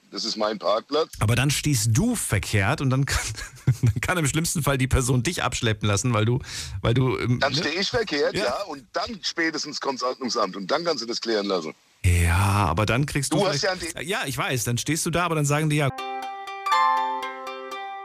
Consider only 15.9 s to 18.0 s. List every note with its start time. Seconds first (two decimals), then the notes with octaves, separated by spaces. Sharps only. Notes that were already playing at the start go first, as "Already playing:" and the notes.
Already playing: C4
15.98 G4
16.22 G4
16.47 G4
16.66 D6
16.72 C4 A5 C6
16.97 G4
17.23 C4
17.47 G4
17.71 G4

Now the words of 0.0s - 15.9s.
Das ist mein Parkplatz. Aber dann stehst du verkehrt und dann kann, dann kann im schlimmsten Fall die Person dich abschleppen lassen, weil du, weil du. Ähm, dann ne? stehe ich verkehrt, ja. ja. und dann spätestens kommt das Ordnungsamt und dann kannst du das klären lassen. Ja, aber dann kriegst du. du hast ja, ja, ich weiß, dann stehst du da, aber dann sagen die, ja